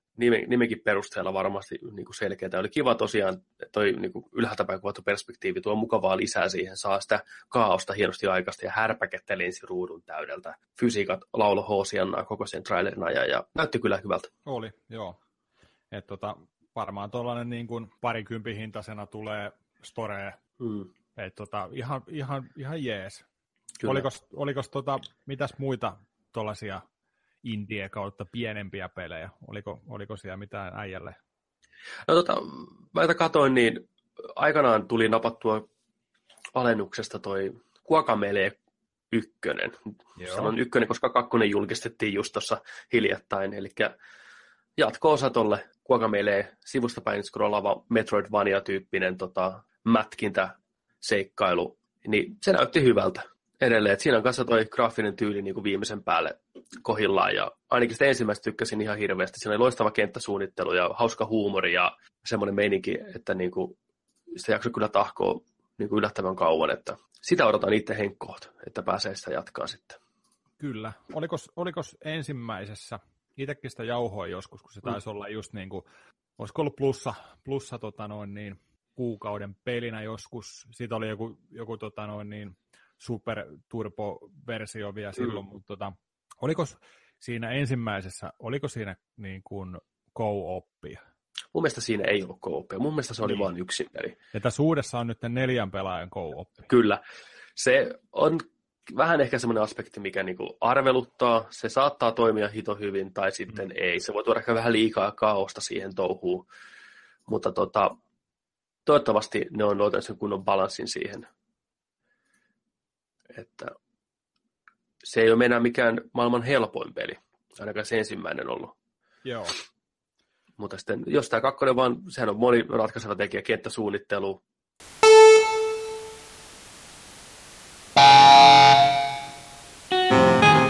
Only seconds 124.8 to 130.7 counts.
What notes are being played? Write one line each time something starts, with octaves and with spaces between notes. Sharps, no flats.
A4
F5 G#5
F#4
F2 A2 C3
A2 D#3 G#4 G#5
C3